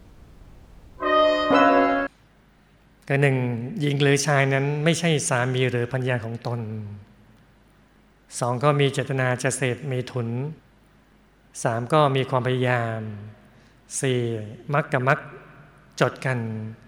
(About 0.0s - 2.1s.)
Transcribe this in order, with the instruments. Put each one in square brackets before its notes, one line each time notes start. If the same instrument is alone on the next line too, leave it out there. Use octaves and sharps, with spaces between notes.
[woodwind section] D4 F#4 [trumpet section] C5 D#5
[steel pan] C#4 B4 E6 [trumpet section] C#5 F5